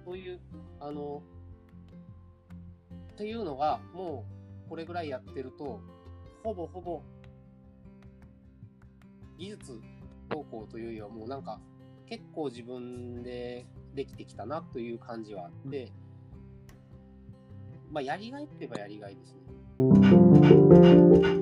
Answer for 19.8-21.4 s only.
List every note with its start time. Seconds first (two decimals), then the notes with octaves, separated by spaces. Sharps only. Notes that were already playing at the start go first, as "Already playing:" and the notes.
Already playing: C3
19.91 G2
20.11 F3
20.31 D3
20.50 G3
20.70 F3
20.91 D4
21.11 G4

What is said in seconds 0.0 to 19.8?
そういう、あの、っていうのが、もう、これぐらいやってると、ほぼほぼ、技術投稿というよりは、もうなんか、結構自分でできてきたなという感じはあって、まあ、やりがいって言えばやりがいですね。